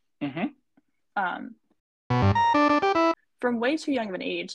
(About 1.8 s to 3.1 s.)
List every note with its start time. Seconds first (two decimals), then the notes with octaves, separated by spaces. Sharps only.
2.10 B2
2.22 G2
2.35 A#5
2.54 D4
2.69 D4
2.82 G4
2.95 E4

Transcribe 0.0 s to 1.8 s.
Mhm. um,